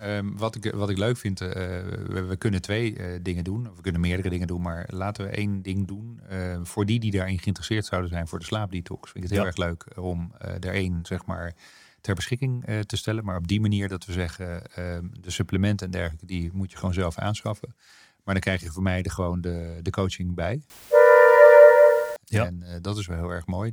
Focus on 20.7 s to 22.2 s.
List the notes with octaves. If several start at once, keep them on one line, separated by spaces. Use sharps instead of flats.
A#4 B4 D5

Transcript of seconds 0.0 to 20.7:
Ehm, wat, ik, wat ik leuk vind, we, we kunnen twee dingen doen. Of we kunnen meerdere dingen doen, maar laten we één ding doen. Eh, voor die die daarin geïnteresseerd zouden zijn voor de slaapdetox. Vind ik het heel Ja. erg leuk om er één, zeg maar, ter beschikking te stellen. Maar op die manier dat we zeggen, ehm, de supplementen en dergelijke, die moet je gewoon zelf aanschaffen. Maar dan krijg je voor mij de, gewoon de, de coaching bij.